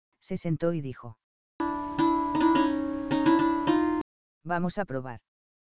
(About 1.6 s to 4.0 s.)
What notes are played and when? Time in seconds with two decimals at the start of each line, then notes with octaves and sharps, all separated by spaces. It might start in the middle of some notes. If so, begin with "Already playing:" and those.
Already playing: D4 E4
1.98 D4 E4
2.35 D#4
2.40 D4 E4
2.55 C#4 D#4
3.11 C#4 D#4
3.26 D4 E4
3.39 D4 E4
3.67 D#4 F4